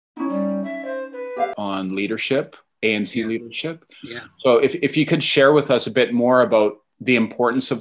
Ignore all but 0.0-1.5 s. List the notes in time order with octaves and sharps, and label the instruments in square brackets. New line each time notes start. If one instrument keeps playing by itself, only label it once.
[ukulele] C#4 D#4 [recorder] E4
[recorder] G3
E5
C5
B4
[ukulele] G4 E5 F5